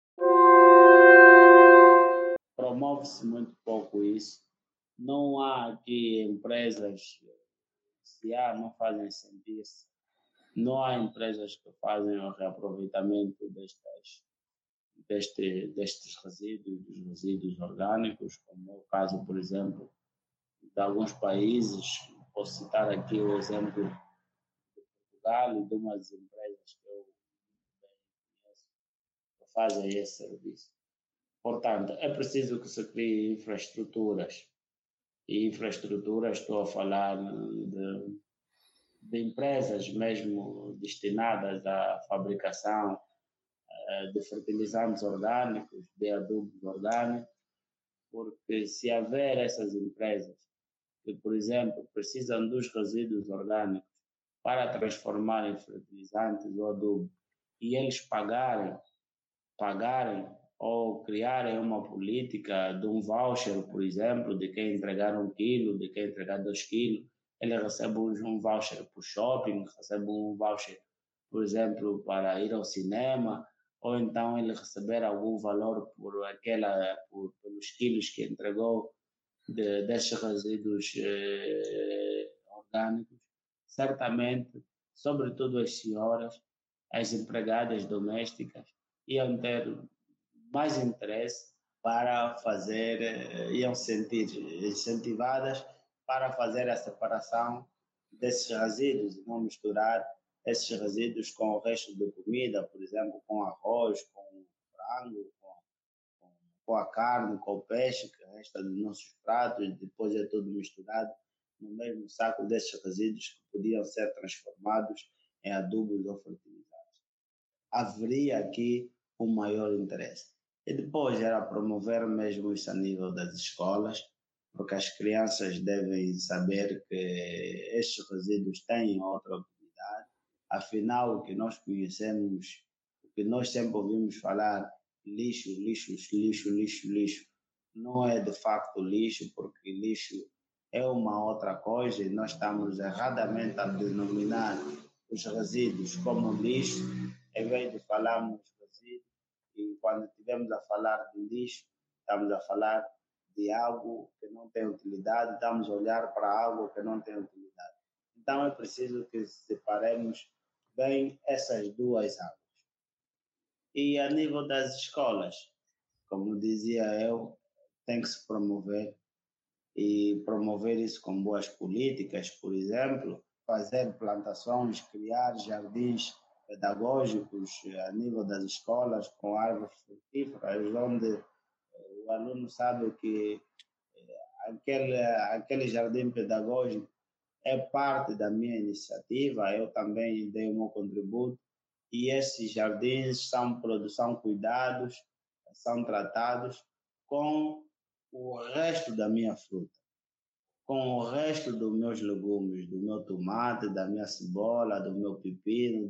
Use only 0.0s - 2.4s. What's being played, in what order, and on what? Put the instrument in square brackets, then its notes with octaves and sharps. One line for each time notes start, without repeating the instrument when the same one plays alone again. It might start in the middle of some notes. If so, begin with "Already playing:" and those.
[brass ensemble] F4 F#4 C5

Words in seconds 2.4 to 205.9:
promove-se muito pouco isso, não há aqui empresas, se há, não fazem sentir-se. Não há empresas que fazem o reaproveitamento destas, deste, destes resíduos, dos resíduos orgânicos, como é o caso, por exemplo, de alguns países. Posso citar aqui o exemplo de Portugal e de umas empresas que eu conheço que fazem esse serviço. Portanto, é preciso que se criem infraestruturas e infraestrutura, estou a falar de, de empresas mesmo destinadas à fabricação eh, de fertilizantes orgânicos, de adubos orgânicos, porque se haver essas empresas que, por exemplo, precisam dos resíduos orgânicos para transformar em fertilizantes ou adubo e eles pagarem, pagarem ou criarem uma política de um voucher, por exemplo, de quem entregar um quilo, de quem entregar dois quilos, ele recebe um voucher para o shopping, recebe um voucher, por exemplo, para ir ao cinema, ou então ele receber algum valor por aquela, por, pelos quilos que entregou de, destes resíduos eh, orgânicos, certamente, sobretudo as senhoras, as empregadas domésticas, iam ter mais interesse para fazer, eh, iam sentir incentivadas para fazer a separação desses resíduos, não misturar esses resíduos com o resto da comida, por exemplo, com arroz, com frango, com, com, com a carne, com o peixe que resta dos nossos pratos, depois é tudo misturado no mesmo saco desses resíduos que podiam ser transformados em adubos ou fertilizantes. Haveria aqui um maior interesse. E depois era promover mesmo isso a nível das escolas, porque as crianças devem saber que estes resíduos têm outra utilidade. Afinal, o que nós conhecemos, o que nós sempre ouvimos falar, lixo, lixo, lixo, lixo, lixo, não é de facto lixo, porque lixo é uma outra coisa e nós estamos erradamente a denominar os resíduos como lixo, em vez de falarmos resíduos, e quando estivermos a falar de lixo, estamos a falar de algo que não tem utilidade, estamos a olhar para algo que não tem utilidade. Então é preciso que separemos bem essas duas águas. E a nível das escolas, como dizia eu, tem que se promover e promover isso com boas políticas, por exemplo, fazer plantações, criar jardins pedagógicos a nível das escolas com árvores frutíferas, onde o aluno sabe que eh, aquele, aquele jardim pedagógico é parte da minha iniciativa, eu também dei o meu contributo, e esses jardins são, são cuidados, são tratados com o resto da minha fruta, com o resto dos meus legumes, do meu tomate, da minha cebola, do meu pepino,